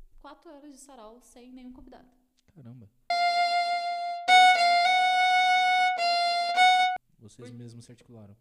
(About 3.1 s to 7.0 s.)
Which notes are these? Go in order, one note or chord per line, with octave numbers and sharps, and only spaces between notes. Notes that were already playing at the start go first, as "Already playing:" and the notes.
Already playing: F5
F#5
F5
F#5
F5
F#5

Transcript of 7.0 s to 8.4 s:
Vocês Por- mesmos se articularam.